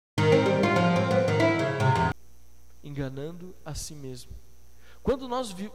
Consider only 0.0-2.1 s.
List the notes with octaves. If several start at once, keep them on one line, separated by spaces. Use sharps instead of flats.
D#3
C4
G3
F4
F3
C4
B3
D#3
E4
C#3
C3
E2